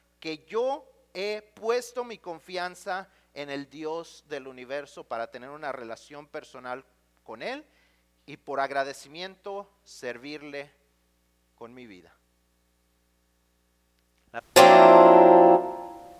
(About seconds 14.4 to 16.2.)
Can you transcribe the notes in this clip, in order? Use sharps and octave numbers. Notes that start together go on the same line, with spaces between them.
F3 F#3 A#3 C4 D4 E4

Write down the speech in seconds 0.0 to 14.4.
que yo he puesto mi confianza en el Dios del universo para tener una relación personal con Él y por agradecimiento servirle con mi vida. La